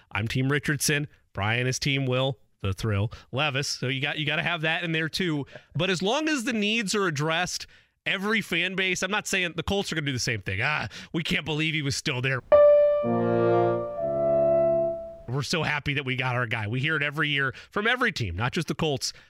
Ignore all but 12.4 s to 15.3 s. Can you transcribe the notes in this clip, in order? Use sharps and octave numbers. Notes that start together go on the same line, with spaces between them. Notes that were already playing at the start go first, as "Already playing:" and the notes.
D5
A#2 F3 A#3
C#2 F4 E5